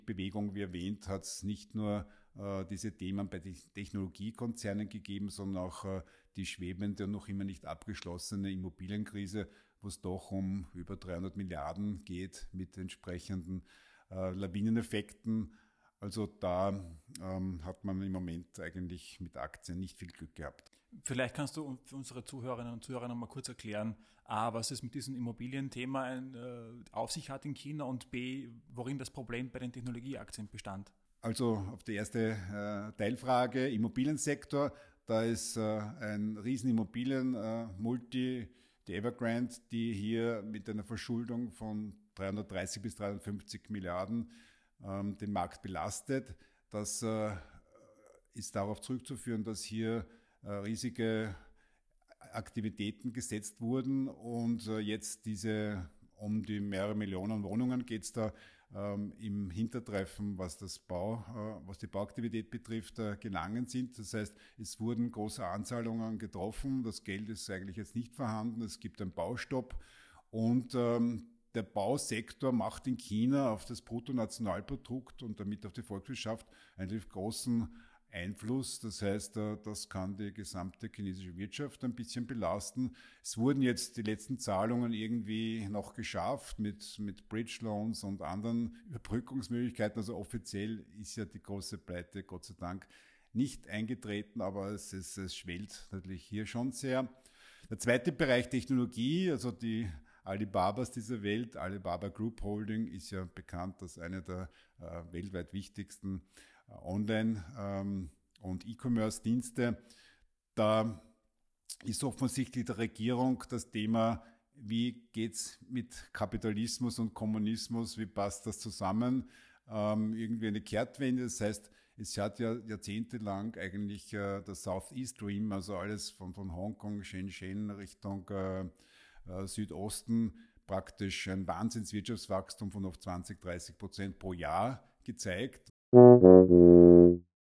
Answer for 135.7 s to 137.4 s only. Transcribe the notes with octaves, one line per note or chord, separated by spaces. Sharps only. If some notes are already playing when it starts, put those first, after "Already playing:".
B2
F#2
F2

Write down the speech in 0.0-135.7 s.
Bewegung, wie erwähnt, hat es nicht nur äh, diese Themen bei den Technologiekonzernen gegeben, sondern auch äh, die schwebende und noch immer nicht abgeschlossene Immobilienkrise, wo es doch um über 300 Milliarden geht mit entsprechenden äh, Lawineneffekten. Also da ähm, hat man im Moment eigentlich mit Aktien nicht viel Glück gehabt. Vielleicht kannst du für unsere Zuhörerinnen und Zuhörer noch mal kurz erklären, A, was es mit diesem Immobilienthema ein, äh, auf sich hat in China und B, worin das Problem bei den Technologieaktien bestand. Also auf die erste äh, Teilfrage, Immobiliensektor, da ist äh, ein riesen Immobilien, äh, Multi, die Evergrande, die hier mit einer Verschuldung von 330 bis 350 Milliarden ähm, den Markt belastet. Das äh, ist darauf zurückzuführen, dass hier äh, riesige Aktivitäten gesetzt wurden und äh, jetzt diese um die mehrere Millionen Wohnungen geht es da ähm, im Hintertreffen, was das Bau, äh, was die Bauaktivität betrifft, äh, gelangen sind. Das heißt, es wurden große Anzahlungen getroffen. Das Geld ist eigentlich jetzt nicht vorhanden. Es gibt einen Baustopp und ähm, der Bausektor macht in China auf das Bruttonationalprodukt und damit auf die Volkswirtschaft einen großen Einfluss. Das heißt, äh, das kann die gesamte chinesische Wirtschaft ein bisschen belasten. Es wurden jetzt die letzten Zahlungen irgendwie noch geschafft mit, mit Bridge Loans und anderen Überbrückungsmöglichkeiten. Also offiziell ist ja die große Pleite, Gott sei Dank, nicht eingetreten, aber es, es, es schwellt natürlich hier schon sehr. Der zweite Bereich Technologie, also die Alibabas dieser Welt, Alibaba Group Holding ist ja bekannt als eine der äh, weltweit wichtigsten Online- ähm, und E-Commerce-Dienste. Da ist offensichtlich der Regierung das Thema, wie geht's mit Kapitalismus und Kommunismus, wie passt das zusammen? Ähm, irgendwie eine Kehrtwende. Das heißt, es hat ja jahrzehntelang eigentlich äh, der Southeast Dream, also alles von, von Hongkong, Shenzhen Richtung äh, äh, Südosten, praktisch ein Wahnsinnswirtschaftswachstum von auf 20, 30 Prozent pro Jahr gezeigt.